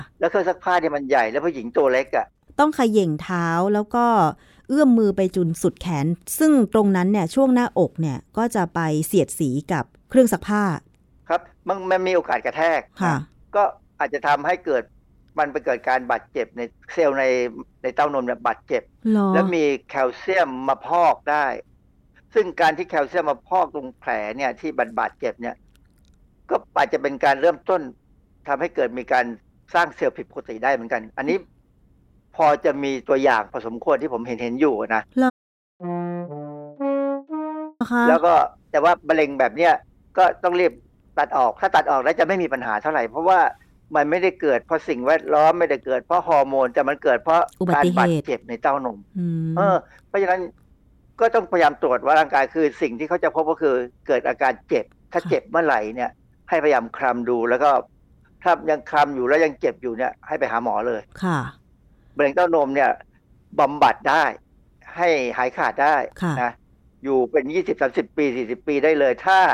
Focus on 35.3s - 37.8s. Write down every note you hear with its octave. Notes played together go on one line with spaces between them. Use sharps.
F3
D3
C#4
D#4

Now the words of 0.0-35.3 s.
แล้วเครื่องซักผ้าที่มันใหญ่แล้วผู้หญิงตัวเล็กอะต้องขย่งเท้าแล้วก็เอื้อมมือไปจุนสุดแขนซึ่งตรงนั้นเนี่ยช่วงหน้าอกเนี่ยก็จะไปเสียดสีกับเครื่องซักผ้าครับมันมันมีโอกาสกระแทกค่ะก็อาจจะทำให้เกิดมันไปเกิดการบาดเจ็บในเซลล์ในในเต้านมเนี่ยบาดเจ็บแล้วมีแคลเซียมมาพอกได้ซึ่งการที่แคลเซียมมาพอกตรงแผลเนี่ยที่บาดบาดเจ็บเนี่ยก็อาจจะเป็นการเริ่มต้นทำให้เกิดมีการสร้างเซลล์ผิดปกติได้เหมือนกัน อันนี้พอจะมีตัวอย่างผสมควรที่ผมเห็นเห็นอยู่นะ